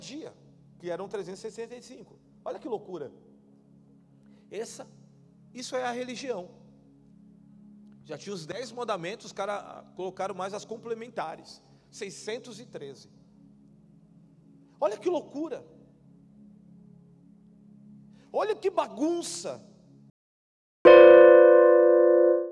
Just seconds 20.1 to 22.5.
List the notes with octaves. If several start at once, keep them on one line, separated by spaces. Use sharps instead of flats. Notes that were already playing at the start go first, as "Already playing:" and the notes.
F4 B4 C5 D5